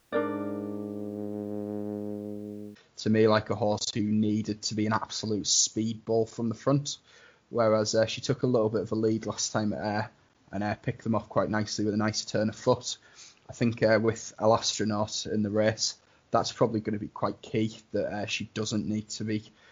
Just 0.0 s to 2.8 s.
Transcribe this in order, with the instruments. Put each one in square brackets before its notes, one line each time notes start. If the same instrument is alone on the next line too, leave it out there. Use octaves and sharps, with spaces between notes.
[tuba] G#2 [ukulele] D4 A#4 D5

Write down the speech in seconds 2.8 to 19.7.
to me like a horse who needed to be an absolute speedball from the front, whereas uh, she took a little bit of a lead last time at Air and uh, picked them off quite nicely with a nice turn of foot. I think uh, with El Astronaute in the race, that's probably going to be quite key that uh, she doesn't need to be